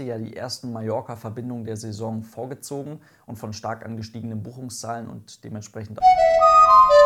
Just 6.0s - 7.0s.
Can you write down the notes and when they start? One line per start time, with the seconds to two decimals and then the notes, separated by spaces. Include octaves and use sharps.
6.02 F#5
6.17 E5
6.41 D#6
6.68 C6
6.89 D5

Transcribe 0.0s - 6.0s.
ja die ersten Mallorca-Verbindungen der Saison vorgezogen und von stark angestiegenen Buchungszahlen und dementsprechend